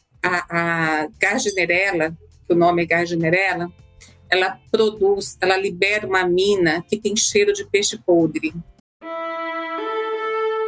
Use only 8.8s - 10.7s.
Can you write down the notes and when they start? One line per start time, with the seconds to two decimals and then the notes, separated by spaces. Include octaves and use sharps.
9.03 E4
9.78 A4
10.16 A4